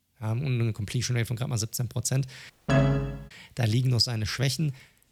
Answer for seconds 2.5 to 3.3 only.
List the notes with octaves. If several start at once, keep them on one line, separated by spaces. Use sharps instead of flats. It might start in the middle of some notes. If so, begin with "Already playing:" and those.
G#1 C#3 E5 G#6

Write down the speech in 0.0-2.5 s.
Ja, und eine Completion Rate von gerade mal 17 Prozent.